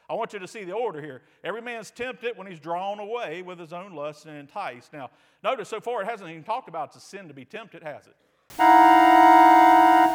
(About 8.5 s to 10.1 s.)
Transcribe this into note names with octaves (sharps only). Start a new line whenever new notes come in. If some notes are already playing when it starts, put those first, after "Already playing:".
D#4 E4 F5 F#5 A#5